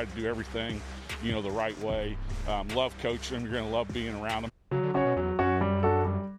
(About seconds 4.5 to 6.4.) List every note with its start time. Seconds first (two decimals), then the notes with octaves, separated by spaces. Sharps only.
4.71 C#3 F#3
4.83 D3
4.94 C#3 C#4 F#4 C#5
5.05 B2
5.16 E2 F#3
5.39 F#2 C#4 F#4 C#5
5.61 G3
5.83 D4 F#4 A4
6.05 G3